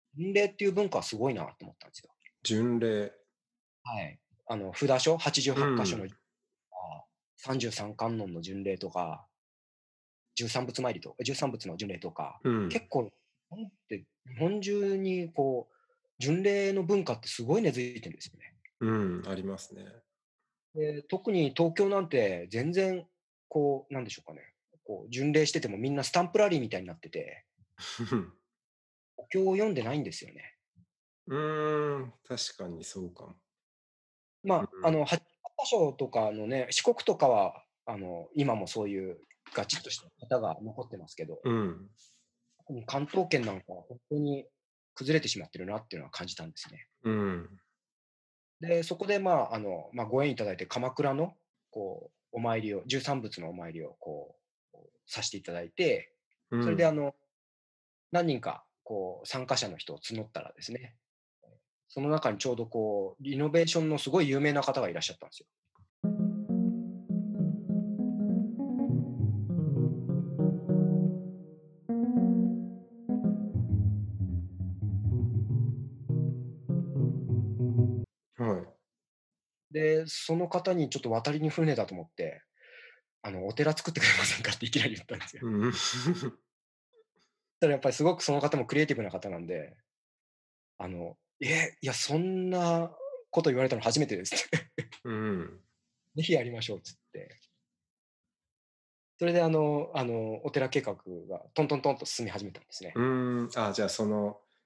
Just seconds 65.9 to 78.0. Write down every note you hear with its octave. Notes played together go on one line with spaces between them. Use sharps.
F3 G#3
F3 G#3
F#3 A#3
F3 G#3
G#3
D#3 F#3
F3 G#3
G#3 B3
G#3
F#3 A#3
C#4
B3
A#3 C#4
B2 D#3
G#2 B2
F3
D#3
C#3
B2 D#3
C#3 F3
D#3 F#3
D#3 F#3
A#3
B3
F#3 A#3
G#3 B3
F3 G#3
F#2 A#2
F2 G#2
F#2
F2
F#2
G#2
F#2
F2 G#2
B2
F#2 A#2
G#2 B2
A#2 C#3
B2 D#3
C#3 F3
C#3
B2 D#3
G#2 B2
B2
A#2
G#2 B2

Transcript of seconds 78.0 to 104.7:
はい。で、その方にちょっと渡りに船だと思って、あの、お寺作ってくれませんかっていきなり言ったんですよ。うんただやっぱりすごくその方もクリエイティブな方なんで、あの、え、いや、そんなこと言われたの初めてですうん。ぜひやりましょう、つって。それであの、あの、お寺計画がトントントンと進み始めたんですね。うん。あ、じゃあその、